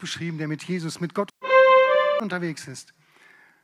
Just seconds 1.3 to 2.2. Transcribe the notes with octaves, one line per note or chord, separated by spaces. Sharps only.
C5
D5